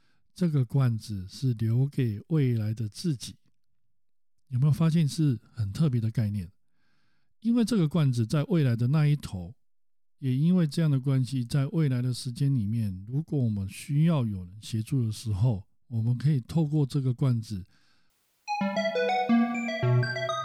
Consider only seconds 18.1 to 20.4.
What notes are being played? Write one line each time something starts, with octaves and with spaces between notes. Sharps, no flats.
G#5
G3
E5
B4
F#5
A#3
D7
E5
B2
G6
E5
D#6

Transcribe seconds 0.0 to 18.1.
这个罐子是留给未来的自己。有没有发现是很特别的概念？因为这个罐子在未来的那一头，也因为这样的关系，在未来的时间里面，如果我们需要有人协助的时候，我们可以透过这个罐子，